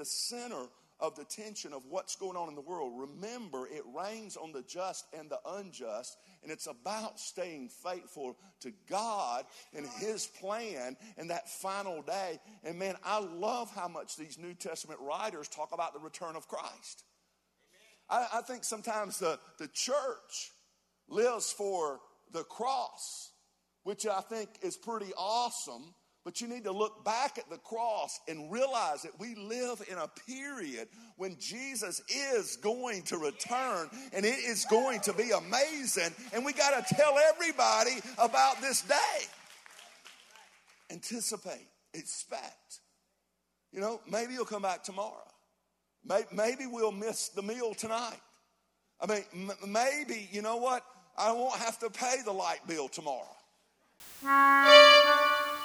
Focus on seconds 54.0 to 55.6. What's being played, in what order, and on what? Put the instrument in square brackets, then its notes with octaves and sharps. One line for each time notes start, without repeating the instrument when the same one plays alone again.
[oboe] C#4
[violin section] D5
[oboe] D4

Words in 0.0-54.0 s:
center of the tension of what's going on in the world. Remember, it rains on the just and the unjust, and it's about staying faithful to God and His plan in that final day. And man, I love how much these New Testament writers talk about the return of Christ. I, I think sometimes the, the church lives for the cross, which I think is pretty awesome. But you need to look back at the cross and realize that we live in a period when Jesus is going to return and it is going to be amazing. And we got to tell everybody about this day. Anticipate, expect. You know, maybe you'll come back tomorrow. Maybe we'll miss the meal tonight. I mean, maybe, you know what? I won't have to pay the light bill tomorrow.